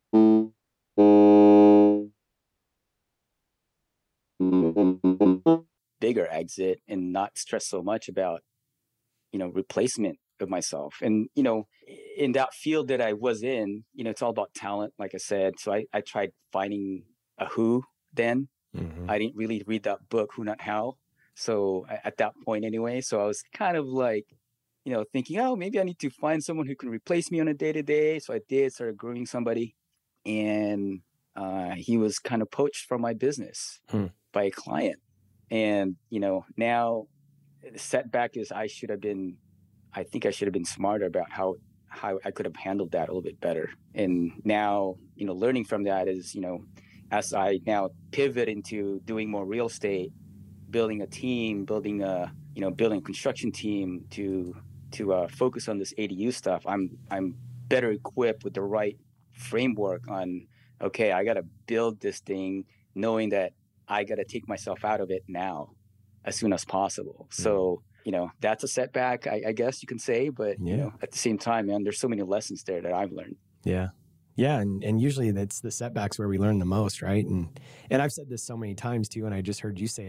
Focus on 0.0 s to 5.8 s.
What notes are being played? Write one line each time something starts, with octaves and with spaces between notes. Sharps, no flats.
A2
G#2
F#2
F#2
E2
G#2
F#2
F#2
G#2
F#2
E3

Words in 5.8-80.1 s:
bigger exit and not stress so much about, you know, replacement of myself. And, you know, in that field that I was in, you know, it's all about talent, like I said. So I, I tried finding a who then Mm-hmm. I didn't really read that book, Who Not How. So at that point, anyway, so I was kind of like, you know, thinking, oh, maybe I need to find someone who can replace me on a day to day. So I did, started grooming somebody, and uh, he was kind of poached from my business hmm. by a client. And you know, now the setback is I should have been, I think I should have been smarter about how how I could have handled that a little bit better. And now, you know, learning from that is, you know, as I now pivot into doing more real estate, building a team, building a you know building a construction team to to uh, focus on this ADU stuff, I'm I'm better equipped with the right framework on okay, I got to build this thing knowing that I got to take myself out of it now as soon as possible. Mm-hmm. So you know that's a setback, I, I, guess you can say, but yeah. you know at the same time, man, there's so many lessons there that I've learned. Yeah, yeah, and, and usually that's the setbacks where we learn the most, right? And and I've said this so many times too, and I just heard you say